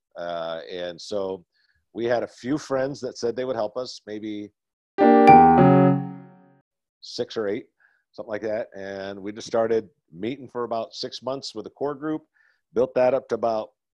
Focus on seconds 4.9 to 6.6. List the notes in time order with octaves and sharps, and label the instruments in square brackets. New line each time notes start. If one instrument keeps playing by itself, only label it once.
[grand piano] A#3 D4 G4
[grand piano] E2 [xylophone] G5
[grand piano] C#3 F#3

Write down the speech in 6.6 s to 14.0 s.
six or eight, something like that. And we just started meeting for about six months with a core group, built that up to about,